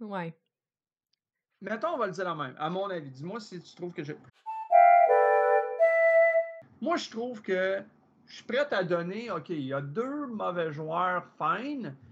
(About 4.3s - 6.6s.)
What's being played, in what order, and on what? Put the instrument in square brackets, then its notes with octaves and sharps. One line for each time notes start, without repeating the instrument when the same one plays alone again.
[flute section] A5
E5 F5 G5
A4 B4 D5 G5
E5